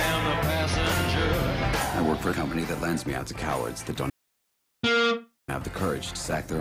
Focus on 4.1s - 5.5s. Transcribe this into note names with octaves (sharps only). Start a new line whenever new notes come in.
A#3